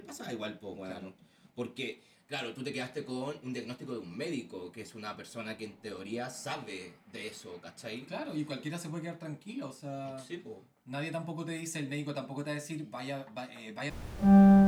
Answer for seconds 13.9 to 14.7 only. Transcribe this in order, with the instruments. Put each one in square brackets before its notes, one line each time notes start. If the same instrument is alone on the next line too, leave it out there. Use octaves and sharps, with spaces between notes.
[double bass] G3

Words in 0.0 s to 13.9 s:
pasa igual, pues, weona. Claro. Porque, claro, tú te quedaste con un diagnóstico de un médico, que es una persona que en teoría sabe de eso, ¿cachai? Claro, y cualquiera se puede quedar tranquilo, o sea, Sí, pues. nadie tampoco te dice, el médico tampoco te va a decir, vaya, va- eh, vaya